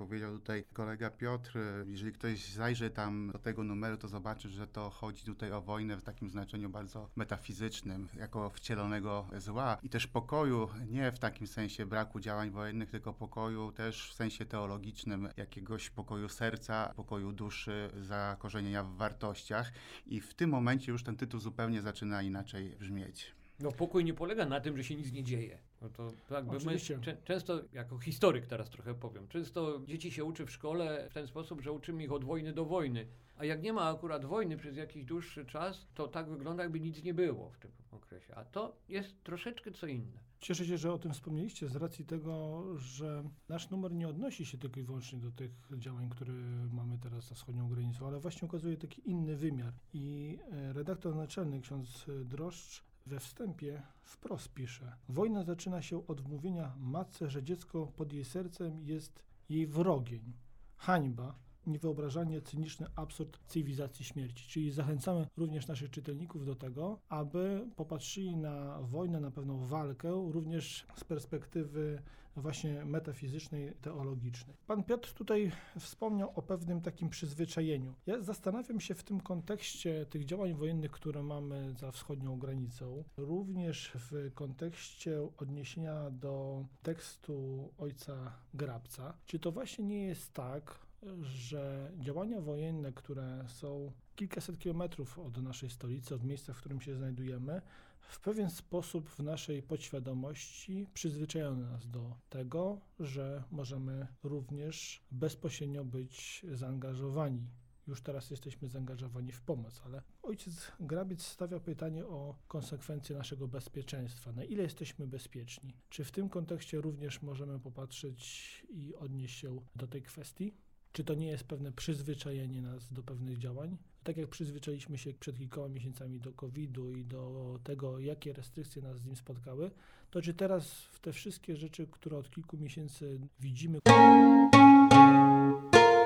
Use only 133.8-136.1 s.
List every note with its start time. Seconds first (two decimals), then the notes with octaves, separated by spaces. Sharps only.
133.86 A#3 C#4
134.53 C#4
134.91 C#3 C#4
135.73 F4 A#4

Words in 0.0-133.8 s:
powiedział tutaj kolega Piotr, jeżeli ktoś zajrzy tam do tego numeru, to zobaczy, że to chodzi tutaj o wojnę w takim znaczeniu bardzo metafizycznym, jako wcielonego zła i też pokoju, nie w takim sensie braku działań wojennych, tylko pokoju też w sensie teologicznym, jakiegoś pokoju serca, pokoju duszy, zakorzenienia w wartościach i w tym momencie już ten tytuł zupełnie zaczyna inaczej brzmieć. No pokój nie polega na tym, że się nic nie dzieje. No to jakby my, Oczywiście. czę- często, jako historyk teraz trochę powiem, często dzieci się uczy w szkole w ten sposób, że uczymy ich od wojny do wojny. A jak nie ma akurat wojny przez jakiś dłuższy czas, to tak wygląda, jakby nic nie było w tym okresie. A to jest troszeczkę co inne. Cieszę się, że o tym wspomnieliście z racji tego, że nasz numer nie odnosi się tylko i wyłącznie do tych działań, które mamy teraz za wschodnią granicą, ale właśnie ukazuje taki inny wymiar. I e, redaktor naczelny, ksiądz e, Droszcz, we wstępie wprost pisze: Wojna zaczyna się od wmówienia matce, że dziecko pod jej sercem jest jej wrogień. Hańba, niewyobrażalnie cyniczny absurd cywilizacji śmierci. Czyli zachęcamy również naszych czytelników do tego, aby popatrzyli na wojnę, na pewną walkę, również z perspektywy właśnie metafizycznej, teologicznej. Pan Piotr tutaj wspomniał o pewnym takim przyzwyczajeniu. Ja zastanawiam się w tym kontekście tych działań wojennych, które mamy za wschodnią granicą, również w kontekście odniesienia do tekstu ojca Grabca. Czy to właśnie nie jest tak, że działania wojenne, które są kilkaset kilometrów od naszej stolicy, od miejsca, w którym się znajdujemy, w pewien sposób w naszej podświadomości przyzwyczajają nas do tego, że możemy również bezpośrednio być zaangażowani. Już teraz jesteśmy zaangażowani w pomoc, ale ojciec Grabiec stawia pytanie o konsekwencje naszego bezpieczeństwa. Na ile jesteśmy bezpieczni? Czy w tym kontekście również możemy popatrzeć i odnieść się do tej kwestii? Czy to nie jest pewne przyzwyczajenie nas do pewnych działań? Tak jak przyzwyczailiśmy się przed kilkoma miesiącami do COVID-u i do tego, jakie restrykcje nas z nim spotkały, to czy teraz w te wszystkie rzeczy, które od kilku miesięcy widzimy,